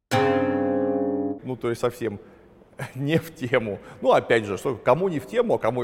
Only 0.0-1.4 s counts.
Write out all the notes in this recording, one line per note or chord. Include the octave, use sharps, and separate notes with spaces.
G2 C#3 C4